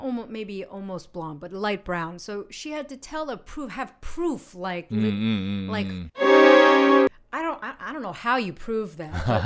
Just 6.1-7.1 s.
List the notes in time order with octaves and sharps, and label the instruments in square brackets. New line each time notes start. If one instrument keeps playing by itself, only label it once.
[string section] C#4 D#4 G4 C5 C#5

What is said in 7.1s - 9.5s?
I don't I, I, don't know how you prove that.